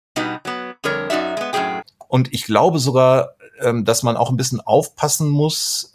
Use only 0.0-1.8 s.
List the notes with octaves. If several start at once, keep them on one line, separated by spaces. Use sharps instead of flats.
B2 G3 B3 D#4 F#4
F#3 B3
F2 D3 G3 A#4 C#5
F#2 D#4 F#4 D5 E5
G#3 B3
F#2 A2 F#3 C4 G#4 G5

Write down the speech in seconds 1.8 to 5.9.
und ich glaube sogar, ähm, dass man auch ein bisschen aufpassen muss.